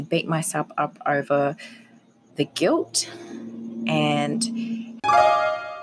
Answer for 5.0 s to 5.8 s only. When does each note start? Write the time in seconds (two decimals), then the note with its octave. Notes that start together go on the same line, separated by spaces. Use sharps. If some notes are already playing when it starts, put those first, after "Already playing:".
5.04 G#5
5.08 D6
5.13 F5
5.17 D#5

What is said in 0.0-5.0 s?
beat myself up over the guilt and